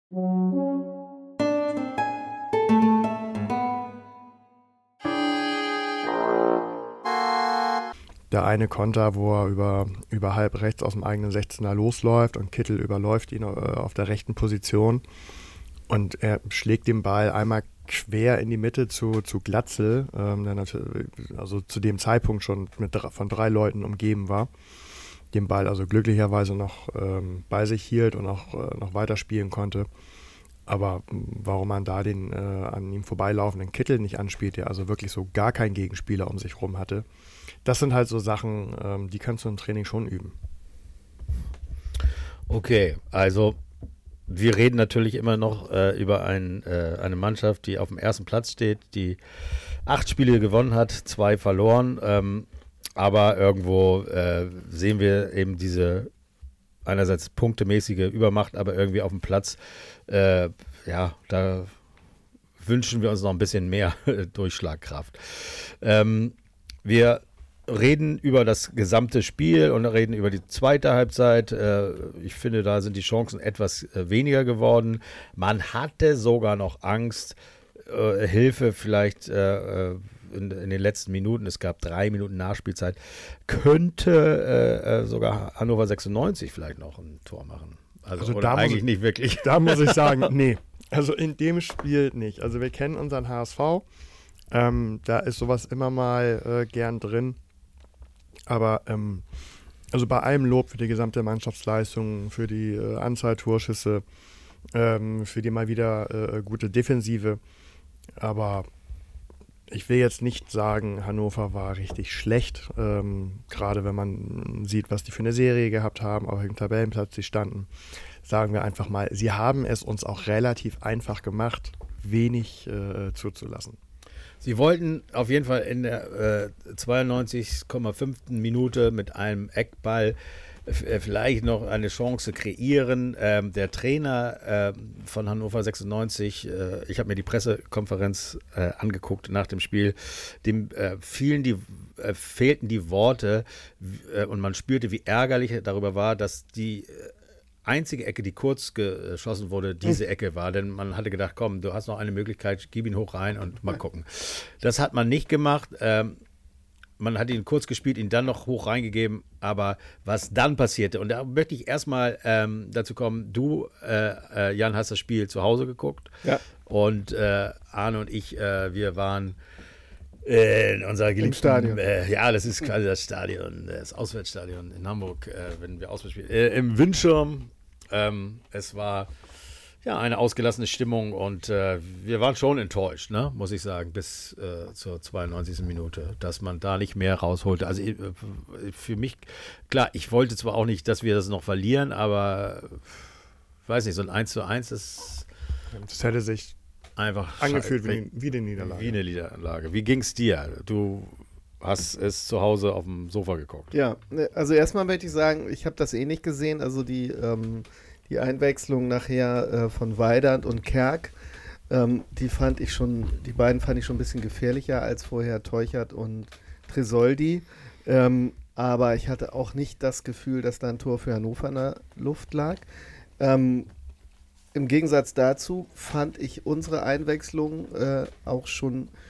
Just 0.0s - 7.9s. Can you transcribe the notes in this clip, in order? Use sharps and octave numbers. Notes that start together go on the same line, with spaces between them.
F#3
C#4
D4
C4
G#5
A4
A3
A3
E5
G#2
B3
D4 E4 G#4 C#5 G5
A#1 G5 A#5
A#3 F#4 A4 G#5 C6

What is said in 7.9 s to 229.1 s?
der eine Konter, wo er über, über halb rechts aus dem eigenen 16er losläuft und Kittel überläuft ihn äh, auf der rechten Position und er schlägt den Ball einmal quer in die Mitte zu, zu Glatzel, ähm, der natürlich, also zu dem Zeitpunkt schon mit, von drei Leuten umgeben war. den Ball also glücklicherweise noch ähm, bei sich hielt und auch äh, noch weiterspielen konnte. Aber warum man da den äh, an ihm vorbeilaufenden Kittel nicht anspielt, der also wirklich so gar keinen Gegenspieler um sich rum hatte, das sind halt so Sachen, ähm, die kannst du im Training schon üben. Okay, also wir reden natürlich immer noch äh, über ein, äh, eine Mannschaft, die auf dem ersten Platz steht, die acht Spiele gewonnen hat, zwei verloren. Ähm, aber irgendwo äh, sehen wir eben diese einerseits punktemäßige Übermacht, aber irgendwie auf dem Platz, äh, ja, da wünschen wir uns noch ein bisschen mehr Durchschlagkraft. Ähm, wir reden über das gesamte Spiel und reden über die zweite Halbzeit. Äh, ich finde, da sind die Chancen etwas äh, weniger geworden. Man hatte sogar noch Angst, äh, Hilfe vielleicht in, in, den letzten Minuten, es gab drei Minuten Nachspielzeit, könnte äh, sogar Hannover 96 vielleicht noch ein Tor machen. Also, also da eigentlich ich, nicht wirklich. Da muss ich sagen, nee. Also in dem Spiel nicht. Also wir kennen unseren HSV. Ähm, da ist sowas immer mal gern drin. Aber ähm, also bei allem Lob für die gesamte Mannschaftsleistung, für die äh, Anzahl Torschüsse, ähm, für die mal wieder äh, gute Defensive. Aber ich will jetzt nicht sagen, Hannover war richtig schlecht, ähm, gerade wenn man sieht, was die für eine Serie gehabt haben, auf welchem Tabellenplatz sie standen. Sagen wir einfach mal, sie haben es uns auch relativ einfach gemacht, wenig äh, zuzulassen. Sie wollten auf jeden Fall in der äh, 92,5. Minute mit einem Eckball vielleicht noch eine Chance kreieren. Ähm, der Trainer äh, von Hannover 96, äh, ich habe mir die Pressekonferenz äh, angeguckt nach dem Spiel, dem äh, fielen die, äh, fehlten die Worte und man spürte, wie ärgerlich er darüber war, dass die einzige Ecke, die kurz geschossen wurde, diese. Ecke war. Denn man hatte gedacht, komm, du hast noch eine Möglichkeit, gib ihn hoch rein und mal gucken. Das hat man nicht gemacht. Ähm, man hat ihn kurz gespielt, ihn dann noch hoch reingegeben. Aber was dann passierte, und da möchte ich erstmal ähm, dazu kommen, du, äh, äh, Jan, hast das Spiel zu Hause geguckt. Ja. Und äh, Arne und ich, äh, wir waren in unser geliebten Stadion. Äh, ja, das ist quasi das Stadion, das Auswärtsstadion in Hamburg, äh, wenn wir Auswärts spielen. Im Windschirm. Ähm, es war ja eine ausgelassene Stimmung und äh, wir waren schon enttäuscht, ne, muss ich sagen, bis äh, zur 92. Minute, dass man da nicht mehr rausholte. Also äh, für mich, klar, ich wollte zwar auch nicht, dass wir das noch verlieren, aber ich weiß nicht, so ein 1 zu 1 ist. Das hätte sich Einfach angefühlt wie, wie eine Niederlage. Wie eine Niederlage. Wie ging es dir? Du hast es zu Hause auf dem Sofa geguckt. Ja, ne, also erstmal möchte ich sagen, ich habe das eh nicht gesehen. Also die, ähm, die Einwechslung nachher äh, von Weidand und Kerk, ähm, die fand ich schon, die beiden fand ich schon ein bisschen gefährlicher als vorher Teuchert und Tresoldi. Ähm, aber ich hatte auch nicht das Gefühl, dass da ein Tor für Hannover in der Luft lag. Ähm, im Gegensatz dazu fand ich unsere Einwechslung äh, auch schon